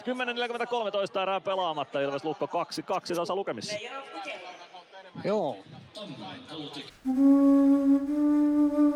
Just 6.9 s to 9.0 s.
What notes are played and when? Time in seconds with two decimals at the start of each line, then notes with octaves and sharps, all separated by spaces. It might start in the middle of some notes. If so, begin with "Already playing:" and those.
7.05 C4
7.14 C#4
8.06 D4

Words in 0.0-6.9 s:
10.43 erää pelaamatta, Ilves Lukko 2-2 tasa lukemissa. Joo.